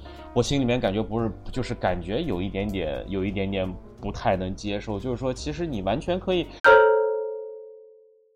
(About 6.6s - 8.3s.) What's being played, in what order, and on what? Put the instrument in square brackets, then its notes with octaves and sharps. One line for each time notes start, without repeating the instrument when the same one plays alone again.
[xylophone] A4 C5 C#5 A#5 F6 G6